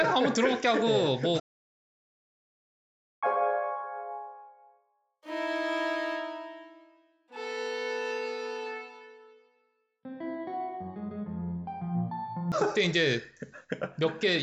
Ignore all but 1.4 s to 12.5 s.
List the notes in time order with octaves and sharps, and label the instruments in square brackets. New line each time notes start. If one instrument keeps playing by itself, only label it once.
[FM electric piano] G#4 C5 D5 F5 G#5 C#6
[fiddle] D#4 E4
B3 A4
[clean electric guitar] C4
E4
F#4
F#2
G#3
G#3
F2
G5
F3
A#2
A5
F3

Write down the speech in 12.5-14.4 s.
그때 이제 몇개